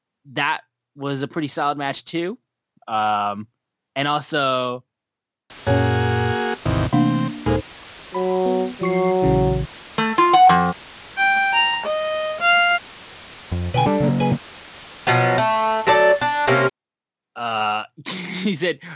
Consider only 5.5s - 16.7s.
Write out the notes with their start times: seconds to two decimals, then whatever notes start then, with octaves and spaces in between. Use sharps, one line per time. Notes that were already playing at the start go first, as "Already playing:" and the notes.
5.67 F#2 A#2 A#3 C#4 F#4 G#4 C#5
6.65 A1 E2 C3 D#3
6.93 C3 E3 A3 A#3 C4 D4 F5
7.46 D#1 A#2 G#3 D#4 A4 C5
8.14 F#3 B5
8.46 B3
8.81 F3 F#3 C#6 C7
9.22 A#1 C#3 E3
9.98 A3
10.18 F4
10.33 F#5
10.49 F2
11.17 G5
11.53 A#5
11.86 D#5
12.41 F5
13.52 F2
13.74 B2 D3 B4 G5 G#5
13.86 G3 D4 A4
14.00 C#3 F#3 A#3
14.20 G#4 B4 G#5
15.07 B2 F3 F#3 B3
15.38 A3
15.87 F#3 A3 A4 D5
16.21 D4
16.47 C3 A#3 C#4